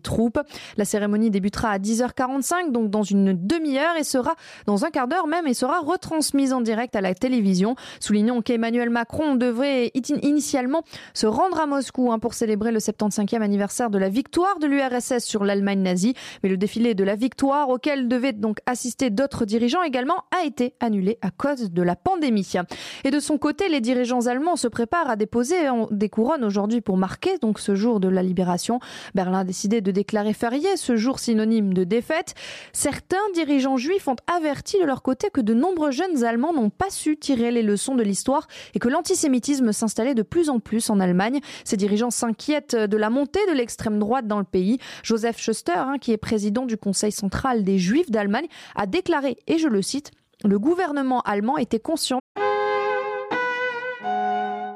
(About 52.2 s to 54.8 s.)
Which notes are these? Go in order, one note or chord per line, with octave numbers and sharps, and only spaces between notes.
G#4 C5
B4
G#3 F#5